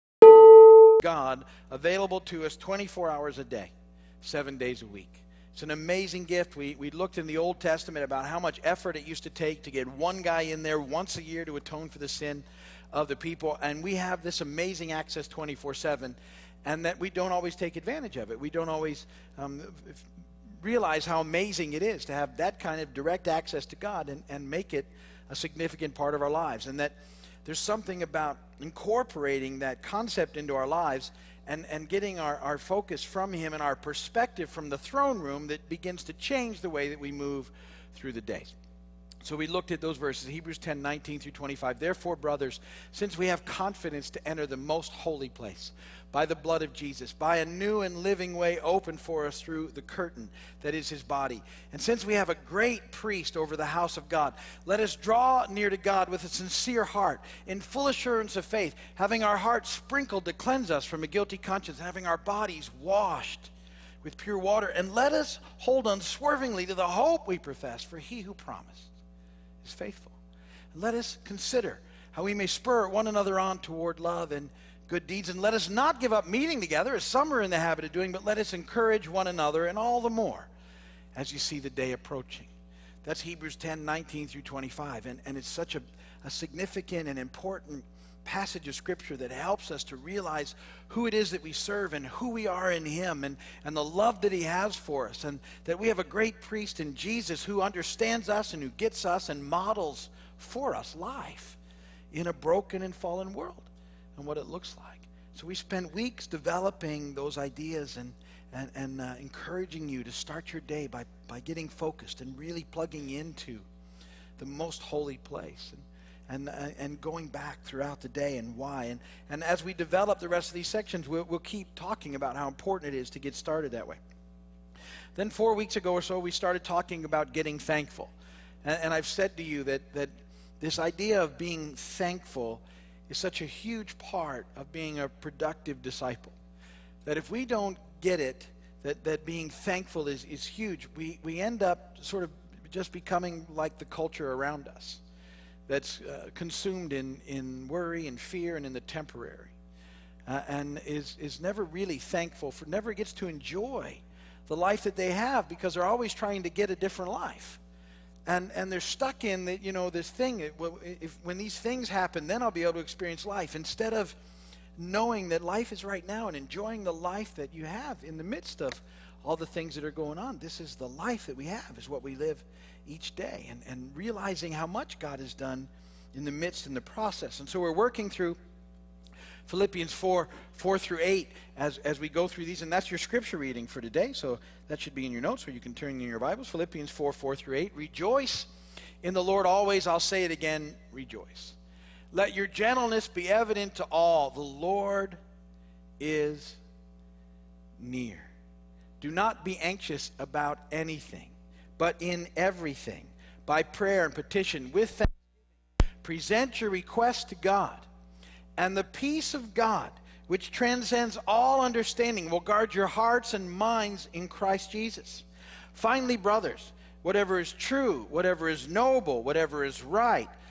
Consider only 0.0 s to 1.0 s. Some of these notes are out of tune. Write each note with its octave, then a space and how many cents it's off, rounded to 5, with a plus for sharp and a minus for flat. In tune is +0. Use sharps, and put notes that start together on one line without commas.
A4 +15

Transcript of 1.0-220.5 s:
God available to us 24 hours a day, seven days a week. It's an amazing gift. We, we looked in the Old Testament about how much effort it used to take to get one guy in there once a year to atone for the sin of the people. And we have this amazing access 24 7, and that we don't always take advantage of it. We don't always um, realize how amazing it is to have that kind of direct access to God and, and make it a significant part of our lives. And that there's something about incorporating that concept into our lives and, and getting our, our focus from Him and our perspective from the throne room that begins to change the way that we move through the days. So we looked at those verses, Hebrews 10 19 through 25. Therefore, brothers, since we have confidence to enter the most holy place by the blood of Jesus, by a new and living way opened for us through the curtain that is his body, and since we have a great priest over the house of God, let us draw near to God with a sincere heart, in full assurance of faith, having our hearts sprinkled to cleanse us from a guilty conscience, having our bodies washed with pure water. And let us hold unswervingly to the hope we profess, for he who promised is faithful. And let us consider how we may spur one another on toward love and good deeds. And let us not give up meeting together, as some are in the habit of doing, but let us encourage one another, and all the more as you see the day approaching. That's Hebrews 10 19 through 25. And, and it's such a, a significant and important passage of Scripture that helps us to realize who it is that we serve and who we are in Him and, and the love that He has for us. And that we have a great priest in Jesus who understands us and who gets us and models for us life in a broken and fallen world and what it looks like. So we spent weeks developing those ideas and, and, and uh, encouraging you to start your day by, by getting focused and really plugging into the most holy place and, and, and going back throughout the day and why. And, and as we develop the rest of these sections, we'll, we'll keep talking about how important it is to get started that way. Then, four weeks ago or so, we started talking about getting thankful. And, and I've said to you that, that this idea of being thankful is such a huge part of being a productive disciple. That if we don't get it, that, that being thankful is, is huge, we, we end up sort of just becoming like the culture around us that's uh, consumed in, in worry and fear and in the temporary. Uh, and is, is never really thankful for, never gets to enjoy the life that they have because they're always trying to get a different life and and they're stuck in that you know this thing if when these things happen then i'll be able to experience life instead of knowing that life is right now and enjoying the life that you have in the midst of all the things that are going on this is the life that we have is what we live each day and and realizing how much god has done in the midst in the process and so we're working through Philippians 4 4 through 8 as, as we go through these. And that's your scripture reading for today. So that should be in your notes or you can turn in your Bibles. Philippians 4 4 through 8. Rejoice in the Lord always. I'll say it again rejoice. Let your gentleness be evident to all. The Lord is near. Do not be anxious about anything, but in everything, by prayer and petition, with thanksgiving, present your request to God and the peace of God, which transcends all understanding, will guard your hearts and minds in Christ Jesus. Finally, brothers, whatever is true, whatever is noble, whatever is right,